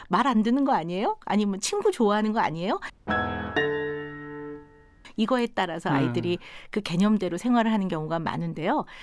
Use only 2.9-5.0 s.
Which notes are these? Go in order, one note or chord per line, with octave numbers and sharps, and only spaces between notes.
E1 E2 G#2 F#5 E6 G#6
D3 A4 A6 A#6 F7